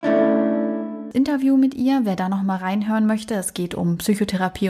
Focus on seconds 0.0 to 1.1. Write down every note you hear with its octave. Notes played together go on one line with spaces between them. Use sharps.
A3 C#4 D4 E4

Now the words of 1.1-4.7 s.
Interview mit ihr. Wer da noch mal reinhören möchte, es geht um Psychotherapie